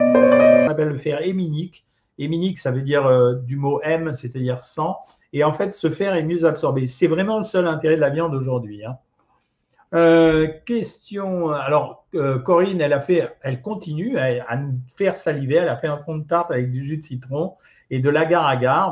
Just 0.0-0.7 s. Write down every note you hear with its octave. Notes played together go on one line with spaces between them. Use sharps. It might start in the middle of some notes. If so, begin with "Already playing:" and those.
Already playing: B2 D5 D#5
C5
C#5
D5
D#5